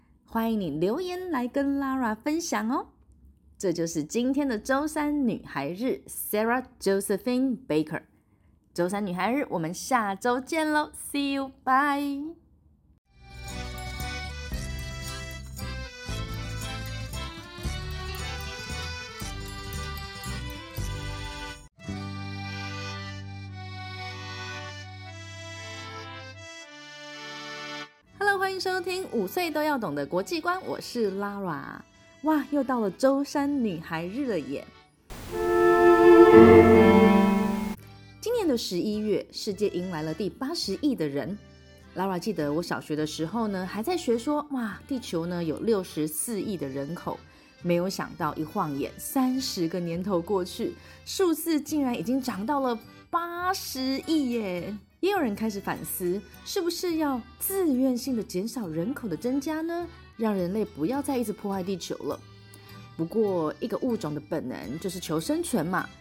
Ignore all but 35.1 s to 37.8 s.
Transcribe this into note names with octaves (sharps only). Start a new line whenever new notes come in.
F4 A4
F#2 A#3
G3 A3